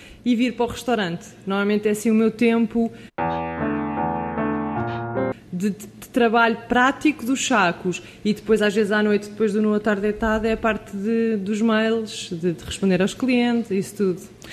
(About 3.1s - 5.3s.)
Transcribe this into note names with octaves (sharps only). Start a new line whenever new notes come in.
E2
D3 A3
E2
D3 A3
A#2
G3 C4